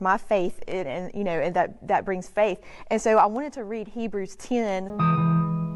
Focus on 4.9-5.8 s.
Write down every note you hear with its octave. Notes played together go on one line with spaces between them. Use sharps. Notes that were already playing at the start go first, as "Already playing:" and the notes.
Already playing: G#3
E3 D#6
E3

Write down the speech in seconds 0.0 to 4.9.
My faith, in, and you know, and that that brings faith. And so I wanted to read Hebrews 10.